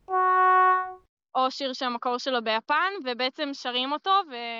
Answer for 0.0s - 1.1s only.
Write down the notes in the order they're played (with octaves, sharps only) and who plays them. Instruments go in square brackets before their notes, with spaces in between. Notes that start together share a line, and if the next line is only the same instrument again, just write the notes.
[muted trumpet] F#4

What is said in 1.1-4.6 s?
או שיר שהמקור שלו ביפן, ובעצם שרים אותו,